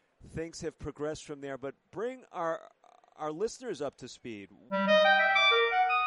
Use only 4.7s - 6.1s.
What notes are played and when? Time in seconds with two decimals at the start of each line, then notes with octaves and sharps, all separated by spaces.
4.72 G3
4.87 D#5
5.05 G5
5.19 E5
5.35 D6
5.51 A#4
5.72 F#5
5.90 D#6